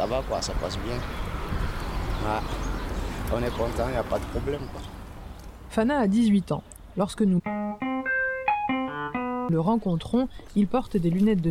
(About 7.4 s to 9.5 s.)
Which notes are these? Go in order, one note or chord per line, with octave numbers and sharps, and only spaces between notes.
G#3
C4
C5
G#5
C4
D3
B3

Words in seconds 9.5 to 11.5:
le rencontrons, il porte des lunettes de